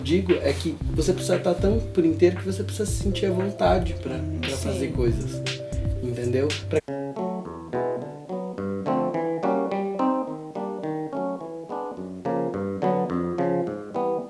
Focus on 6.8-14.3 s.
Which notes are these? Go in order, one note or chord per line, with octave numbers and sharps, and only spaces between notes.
C#3
F#3 A3
E2
B2 G#3 B3 E4
D3
F#3 B3
G2
D3 F3 A3 C4
E3
G3 A#3 C#4 F#4
G3
C4 D#4
D#3
G3 A#3 D4
D#3
F#3 A3 C#4
E3
G#3 B3 D4
F#2
C#3 F3 A#3
G2
D3 F#3 B3
F2
C#3 F3
G#2
E3 G3 B3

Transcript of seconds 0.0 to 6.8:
digo é que você precisa estar tão por inteiro que você precisa se sentir à vontade para fazer coisas. Entendeu? Para